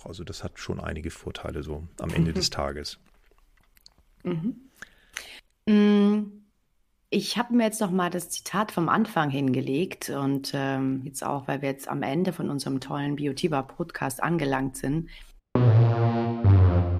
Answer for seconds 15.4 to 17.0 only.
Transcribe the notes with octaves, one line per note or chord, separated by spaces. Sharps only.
B2
A2
A#2
G2
F#2
F2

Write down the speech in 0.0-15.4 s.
Also das hat schon einige Vorteile so am Ende des Tages. Mhm. Mm. Ich habe mir jetzt noch mal das Zitat vom Anfang hingelegt und ähm, jetzt auch, weil wir jetzt am Ende von unserem tollen Biotiba Podcast angelangt sind.